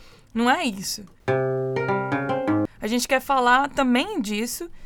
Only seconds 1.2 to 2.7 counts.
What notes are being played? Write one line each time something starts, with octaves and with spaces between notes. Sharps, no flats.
C3
A#4
G3
C#3
C4
G#2